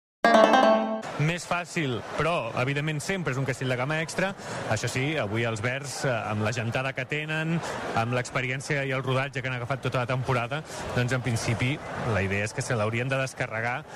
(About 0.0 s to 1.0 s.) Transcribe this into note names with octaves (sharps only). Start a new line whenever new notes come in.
A#3
A3
A4
C4
A3